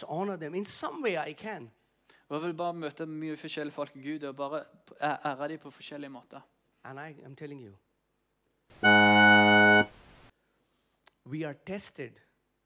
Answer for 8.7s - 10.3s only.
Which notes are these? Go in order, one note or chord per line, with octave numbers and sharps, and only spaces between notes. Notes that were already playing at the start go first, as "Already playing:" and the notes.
G#2 G#3 F#5 F#6